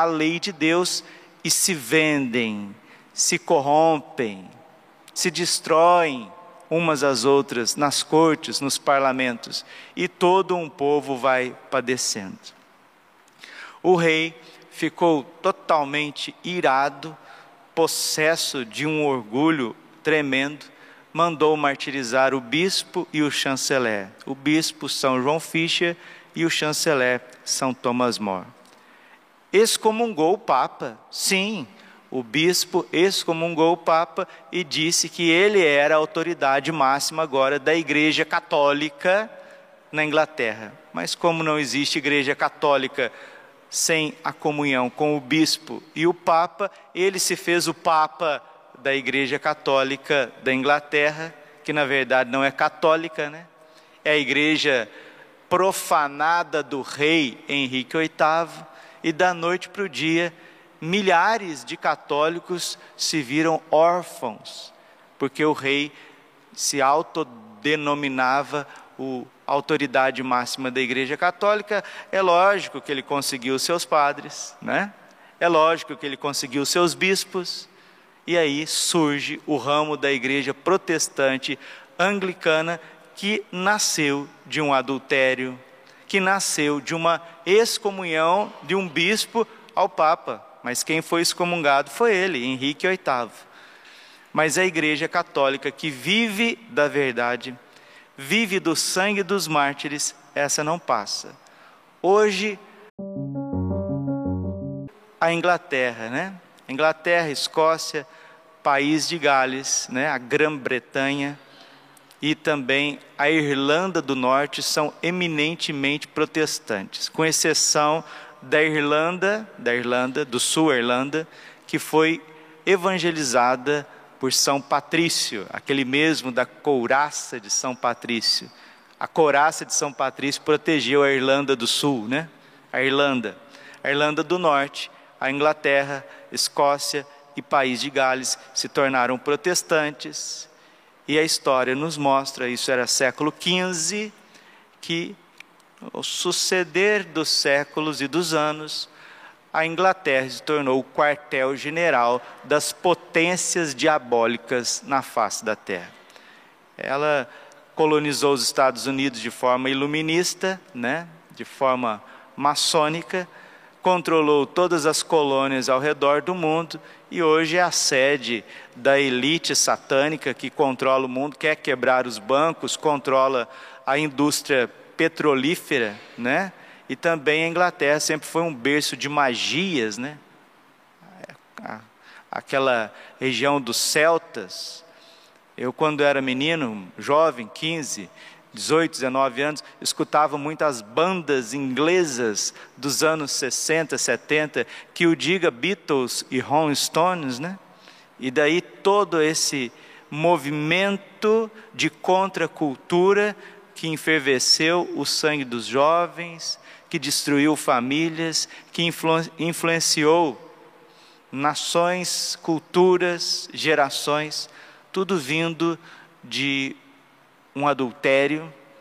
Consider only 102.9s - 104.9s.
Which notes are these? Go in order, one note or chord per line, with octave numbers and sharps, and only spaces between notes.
G3
C#3
C#4
F#2
G3
C#3
C#4
F#2
G3
C#3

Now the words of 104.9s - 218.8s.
a Inglaterra, né? Inglaterra, Escócia, país de Gales, né, a Grã-Bretanha e também a Irlanda do Norte são eminentemente protestantes, com exceção da Irlanda, da Irlanda do Sul, Irlanda, que foi evangelizada por São Patrício, aquele mesmo da couraça de São Patrício. a coraça de São Patrício protegeu a Irlanda do Sul, né? A Irlanda, a Irlanda do Norte, a Inglaterra, Escócia e País de Gales se tornaram protestantes. E a história nos mostra, isso era século XV, que o suceder dos séculos e dos anos, a Inglaterra se tornou o quartel-general das potências diabólicas na face da Terra. Ela colonizou os Estados Unidos de forma iluminista, né, de forma maçônica, controlou todas as colônias ao redor do mundo e hoje é a sede da elite satânica que controla o mundo, quer quebrar os bancos, controla a indústria petrolífera, né? E também a Inglaterra sempre foi um berço de magias, né? Aquela região dos celtas. Eu, quando era menino, jovem, 15, 18, 19 anos, escutava muitas bandas inglesas dos anos 60, 70, que o diga Beatles e Rolling Stones, né? E daí todo esse movimento de contracultura que enferveceu o sangue dos jovens, que destruiu famílias, que influ influenciou nações, culturas, gerações, tudo vindo de um adultério,